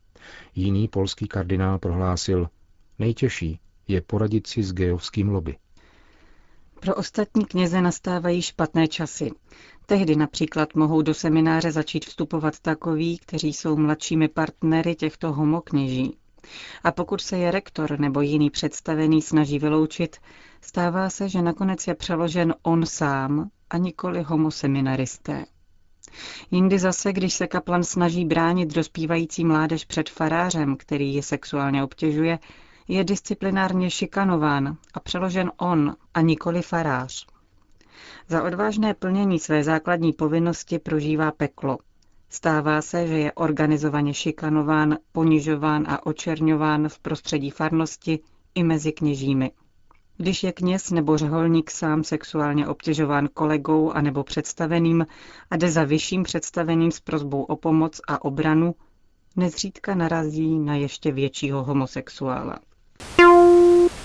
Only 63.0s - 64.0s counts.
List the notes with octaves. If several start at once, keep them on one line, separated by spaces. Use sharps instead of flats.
F4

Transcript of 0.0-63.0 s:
Jiný polský kardinál prohlásil, nejtěžší je poradit si s gejovským lobby. Pro ostatní kněze nastávají špatné časy. Tehdy například mohou do semináře začít vstupovat takoví, kteří jsou mladšími partnery těchto homokněží. A pokud se je rektor nebo jiný představený snaží vyloučit, stává se, že nakonec je přeložen on sám a nikoli homoseminaristé. Jindy zase, když se kaplan snaží bránit dospívající mládež před farářem, který je sexuálně obtěžuje, je disciplinárně šikanován a přeložen on a nikoli farář. Za odvážné plnění své základní povinnosti prožívá peklo. Stává se, že je organizovaně šikanován, ponižován a očerňován v prostředí farnosti i mezi kněžími. Když je kněz nebo řeholník sám sexuálně obtěžován kolegou anebo představeným a jde za vyšším představeným s prozbou o pomoc a obranu, nezřídka narazí na ještě většího homosexuála.